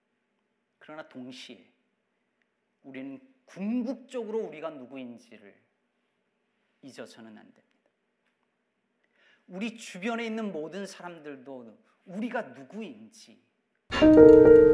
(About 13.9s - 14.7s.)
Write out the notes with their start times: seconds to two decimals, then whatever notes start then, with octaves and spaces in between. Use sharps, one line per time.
14.02 D#4
14.17 A#4
14.23 A4
14.45 A#4